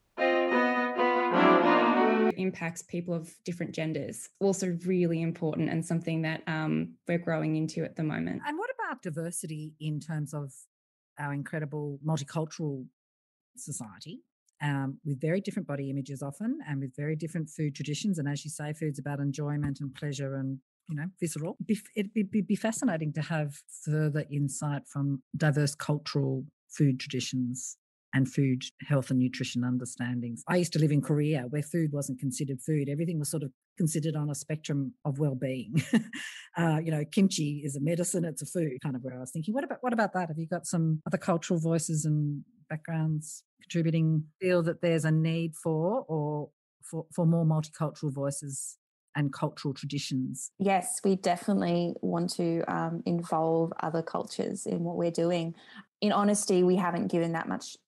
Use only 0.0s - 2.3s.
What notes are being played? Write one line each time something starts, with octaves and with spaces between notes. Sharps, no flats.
C4 F4 D#5
B3 D#5
B3 F4
F3 F#3 G#3 C4 D4 E4
A#3 B3 D4 D#4 F4
A3 F#4